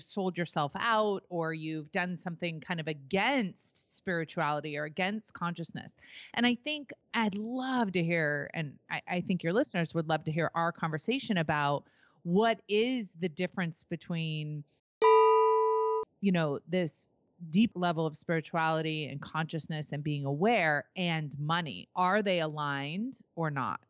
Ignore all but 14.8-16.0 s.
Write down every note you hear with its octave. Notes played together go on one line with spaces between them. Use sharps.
A4 B5